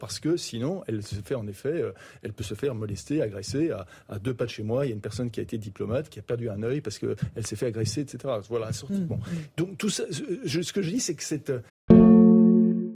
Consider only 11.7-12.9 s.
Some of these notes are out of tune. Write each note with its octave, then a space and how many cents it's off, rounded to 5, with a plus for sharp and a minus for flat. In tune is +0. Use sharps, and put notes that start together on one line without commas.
F3 +45 A3 +20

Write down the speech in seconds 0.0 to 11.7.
Parce que sinon, elle se fait en effet, euh, elle peut se faire molester, agresser. À, à, deux pas de chez moi, il y a une personne qui a été diplomate, qui a perdu un œil parce qu'elle s'est fait agresser, etc. Voilà, mmh, bon. Mmh. Donc tout ça, je, ce que je dis, c'est que cette,